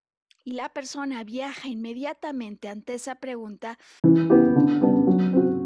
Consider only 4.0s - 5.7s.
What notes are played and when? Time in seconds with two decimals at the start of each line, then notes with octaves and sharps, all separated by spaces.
4.04 E3
4.30 B3 E4 G4
4.56 D3
4.81 G3 B3 D4
5.07 F#3
5.33 C4 F#4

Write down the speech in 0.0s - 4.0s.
Y la persona viaja inmediatamente ante esa pregunta